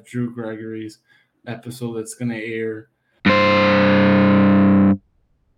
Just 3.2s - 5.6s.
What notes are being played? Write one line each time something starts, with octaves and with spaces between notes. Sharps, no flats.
G2 C5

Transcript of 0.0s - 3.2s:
drew gregory's episode that's going to air.